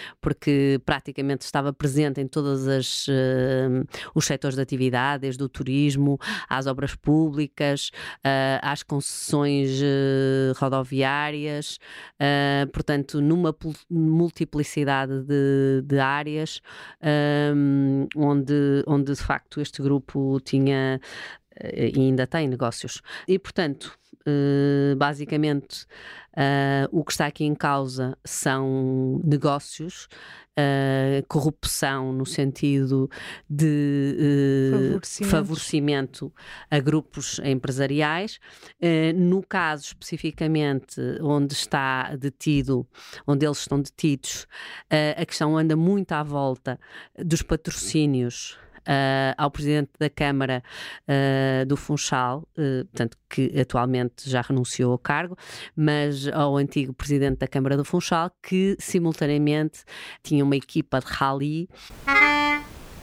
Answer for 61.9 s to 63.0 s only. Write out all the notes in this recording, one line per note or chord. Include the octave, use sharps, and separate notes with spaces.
C#4
G#4
D4